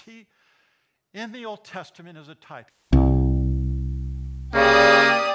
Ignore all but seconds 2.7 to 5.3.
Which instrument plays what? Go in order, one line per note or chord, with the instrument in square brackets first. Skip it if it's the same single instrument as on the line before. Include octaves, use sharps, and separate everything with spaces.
[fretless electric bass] C2
[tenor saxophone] C#3 [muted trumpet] A#3 [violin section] G4 D5 D#6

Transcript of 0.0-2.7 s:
He, in the Old Testament, is a type.